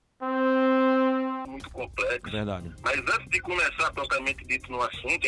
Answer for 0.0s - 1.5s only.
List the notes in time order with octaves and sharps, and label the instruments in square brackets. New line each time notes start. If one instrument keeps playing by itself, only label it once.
[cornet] C4